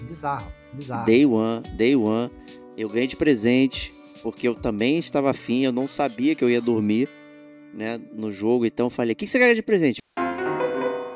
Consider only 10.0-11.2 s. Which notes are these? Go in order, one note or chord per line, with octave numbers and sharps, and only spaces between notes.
F2 F4
F#4
D#3
B4
C3
B4